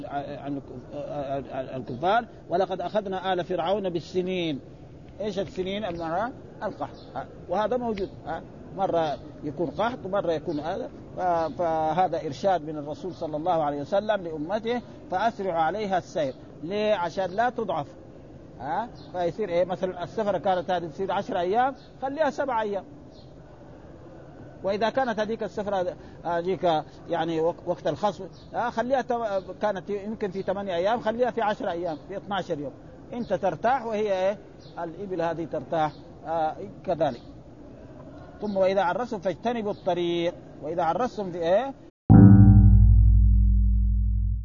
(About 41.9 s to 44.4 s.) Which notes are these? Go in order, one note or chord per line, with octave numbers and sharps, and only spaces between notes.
A1 G2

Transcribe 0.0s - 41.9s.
عن الكفار ولقد أخذنا آل فرعون بالسنين. إيش السنين؟ المعنى القحط. وهذا موجود. مرة يكون قحط ومرة يكون هذا. فهذا إرشاد من الرسول صلى الله عليه وسلم لأمته فاسرعوا عليها السير. ليه؟ عشان لا تضعف. ها فيصير إيه؟ مثلا السفرة كانت هذه تصير 10 أيام خليها سبع أيام. وإذا كانت هذيك السفرة هذيك يعني وقت الخصم خليها كانت يمكن في ثمانية أيام خليها في 10 أيام في 12 يوم. أنت ترتاح وهي إيه؟ الإبل هذه ترتاح آه كذلك. ثم وإذا عرستم فاجتنبوا الطريق وإذا عرستم في إيه؟